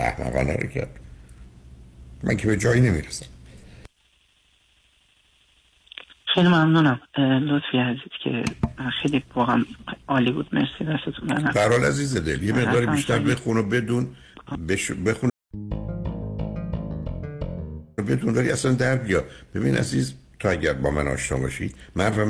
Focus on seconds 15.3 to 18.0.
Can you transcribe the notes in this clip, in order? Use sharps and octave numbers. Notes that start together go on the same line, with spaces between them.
G#2
G#1
F3
G#1
G#2
G#1
F3
G#1
D#2
F1
D3
F1
D#2